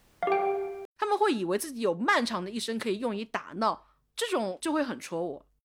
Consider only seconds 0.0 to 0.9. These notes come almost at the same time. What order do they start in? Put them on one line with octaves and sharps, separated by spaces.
F5 G4 G5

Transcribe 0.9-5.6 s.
他们会以为自己有漫长的一生可以用以打闹，这种就会很戳我。